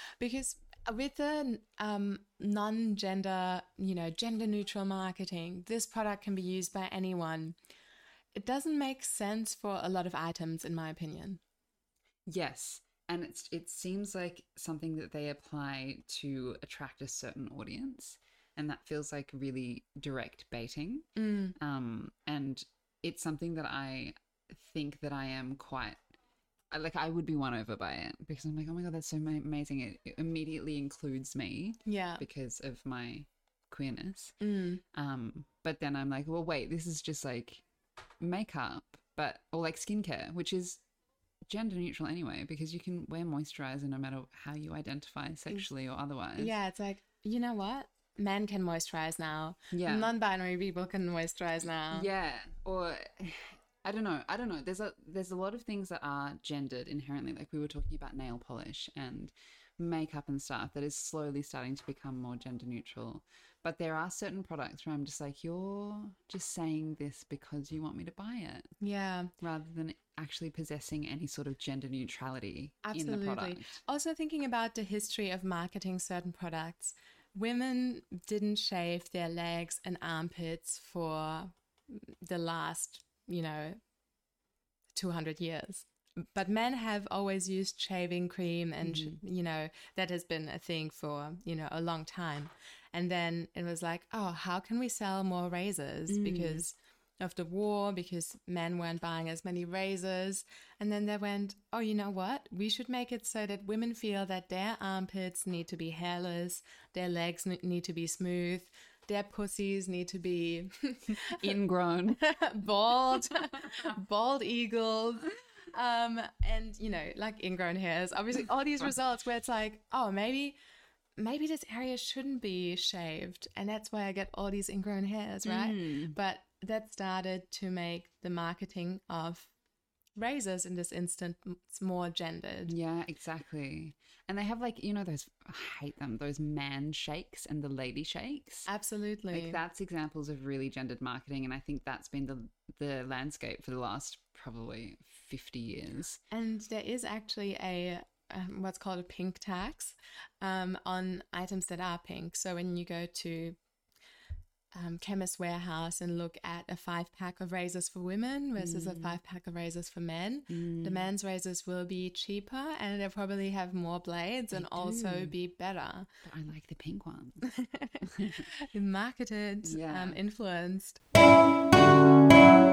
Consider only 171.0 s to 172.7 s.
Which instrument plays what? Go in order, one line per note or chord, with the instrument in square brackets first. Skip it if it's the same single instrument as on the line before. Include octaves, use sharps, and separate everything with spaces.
[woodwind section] C#4 [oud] E4
[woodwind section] C#4
[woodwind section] D3 [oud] F#4
[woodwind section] C#4
[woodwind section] F#3 [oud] E4